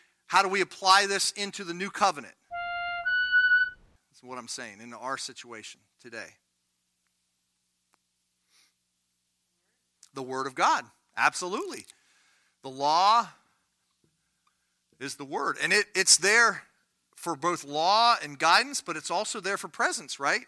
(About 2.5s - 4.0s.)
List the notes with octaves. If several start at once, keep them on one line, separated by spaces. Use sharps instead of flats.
F5
F#6